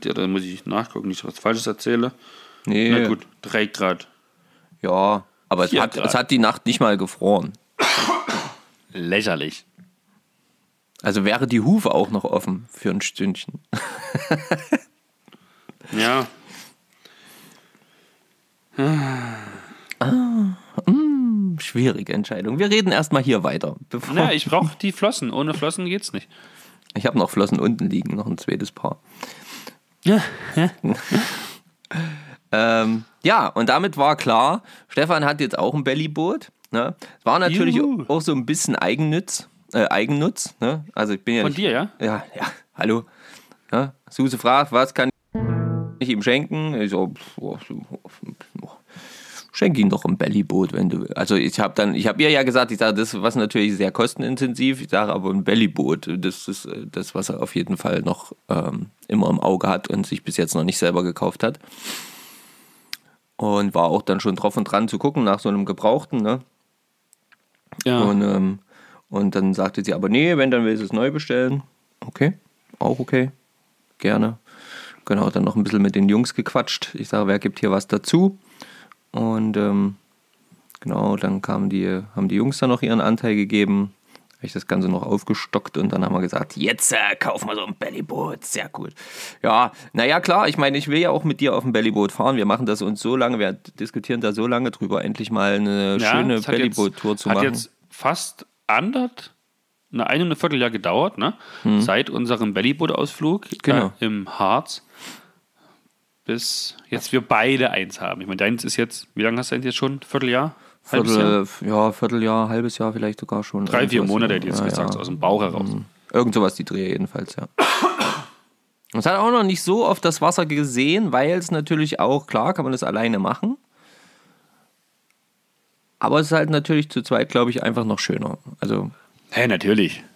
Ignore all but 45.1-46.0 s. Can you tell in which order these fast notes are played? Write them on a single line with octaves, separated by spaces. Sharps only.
A3 A#2 D#3 E3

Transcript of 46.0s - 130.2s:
ich ihm schenken? Ich so, oh, oh, schenk ihm doch ein Bellyboot, wenn du. Also ich habe dann, ich habe ihr ja gesagt, ich sage, das was natürlich sehr kostenintensiv. Ich sage aber ein Bellyboot, das ist äh, das, was er auf jeden Fall noch ähm, immer im Auge hat und sich bis jetzt noch nicht selber gekauft hat. Und war auch dann schon drauf und dran zu gucken nach so einem Gebrauchten, ne? Ja. Und, ähm, und dann sagte sie, aber nee, wenn, dann will sie es neu bestellen. Okay, auch okay, gerne. Genau, dann noch ein bisschen mit den Jungs gequatscht. Ich sage, wer gibt hier was dazu? Und ähm, genau, dann kamen die, haben die Jungs dann noch ihren Anteil gegeben. Habe ich das Ganze noch aufgestockt und dann haben wir gesagt, jetzt äh, kaufen wir so ein Bellyboot, sehr gut. Ja, naja, klar, ich meine, ich will ja auch mit dir auf dem Bellyboot fahren. Wir machen das uns so lange, wir diskutieren da so lange drüber, endlich mal eine ja, schöne hat Bellyboot-Tour zu Hat machen. jetzt fast andert, eine ein und ein Vierteljahr gedauert, ne? Seit unserem Bellyboot-Ausflug Mhm. Genau. äh, im Harz. Bis jetzt wir beide eins haben. Ich meine, deins ist jetzt, wie lange hast du deins jetzt schon? Vierteljahr? Viertel, ja, Vierteljahr, halbes Jahr vielleicht sogar schon. Drei, vier Monate hätte ich jetzt ja, gesagt, ja. aus dem Bauch heraus. Irgend sowas die Drehe jedenfalls, ja. Es hat auch noch nicht so oft das Wasser gesehen, weil es natürlich auch, klar, kann man das alleine machen. Aber es ist halt natürlich zu zweit, glaube ich, einfach noch schöner. Also, Hä, natürlich.